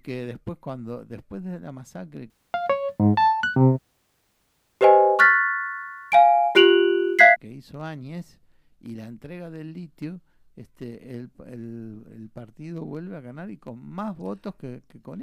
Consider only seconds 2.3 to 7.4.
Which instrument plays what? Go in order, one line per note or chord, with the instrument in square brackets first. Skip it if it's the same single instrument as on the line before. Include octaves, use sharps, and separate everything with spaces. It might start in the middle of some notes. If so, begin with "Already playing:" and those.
[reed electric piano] F5
C#5
G#2
A5
F#6
C3
[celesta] G4 B4 C5 D#5 G#5
C#6 F6 F#6 A6 B6
F5 G#5 D7
F4 G4 F#6 D7 F7 F#7
E5 F5 F#6 G#6 B6 C7